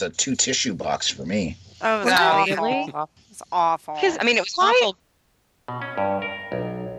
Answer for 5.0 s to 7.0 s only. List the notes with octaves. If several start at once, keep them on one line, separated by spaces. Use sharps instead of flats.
B2
C#4
G2
A#4
B1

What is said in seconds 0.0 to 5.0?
a two tissue box for me. oh, it was Was it awful. really? It's awful. 'Cause- I mean, it was Why- awful